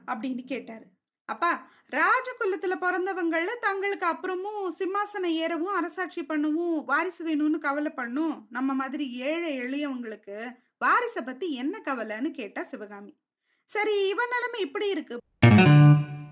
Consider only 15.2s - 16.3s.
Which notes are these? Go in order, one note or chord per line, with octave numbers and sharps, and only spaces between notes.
A#2
G#2
F#3
D3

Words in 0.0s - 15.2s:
அப்படின்னு கேட்டாரு. அப்பா ராஜகுலத்துல பிறந்தவங்கள தங்களுக்கு அப்புறமும் சிம்மாசனம் ஏறவும் அரசாட்சி பண்ணவும் வாரிசு வேணும்னு கவலை பண்ணும்? நம்ம மாதிரி ஏழை எளியவங்களுக்கு வாரிசை பத்தி என்ன கவலைன்னு கேட்டா சிவகாமி. சரி இவன் நிலைமை இப்படி இருக்கு.